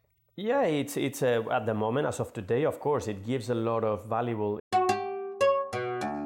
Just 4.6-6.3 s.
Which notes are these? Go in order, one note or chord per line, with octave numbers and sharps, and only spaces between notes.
F#4
G4
C#5
B2
D2